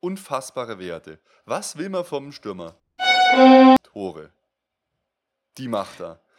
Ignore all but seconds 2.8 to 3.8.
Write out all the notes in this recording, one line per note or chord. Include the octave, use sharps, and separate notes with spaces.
F#5
C4